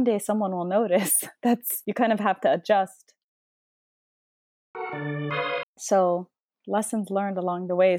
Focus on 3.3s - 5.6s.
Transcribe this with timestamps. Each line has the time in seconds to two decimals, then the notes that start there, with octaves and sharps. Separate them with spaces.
4.75 F#4 A4 A#4 F#5
4.93 D3 D5
5.31 B4 C#5 F5 C6 D#6